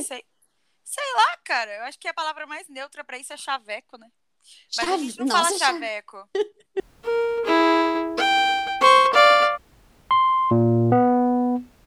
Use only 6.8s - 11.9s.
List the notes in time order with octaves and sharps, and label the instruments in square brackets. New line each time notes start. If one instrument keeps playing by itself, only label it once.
[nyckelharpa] A#4
E4 G#4
G5
C5 C#6
D5 F5
[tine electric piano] C6
A#2
B3